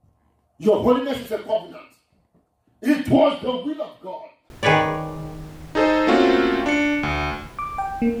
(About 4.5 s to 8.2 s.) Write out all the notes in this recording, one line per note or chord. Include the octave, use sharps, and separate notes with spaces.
D#3 G#4 B4 C#5 D5
D#4 G#4 A4 C5 D#5
A3 A#3 C4 C#4 F4 F#4
D4 C#7
D2
D6
G5
A#3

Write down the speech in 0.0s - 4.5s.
Your holiness is a covenant. It was the will of God.